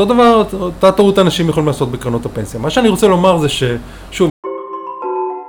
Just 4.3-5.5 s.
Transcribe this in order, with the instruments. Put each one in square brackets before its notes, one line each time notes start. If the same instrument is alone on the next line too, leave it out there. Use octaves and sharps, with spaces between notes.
[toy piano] E4 G4 C5 C6
D6
C6
B5
D4 F#4 B4 A5
A5
F#5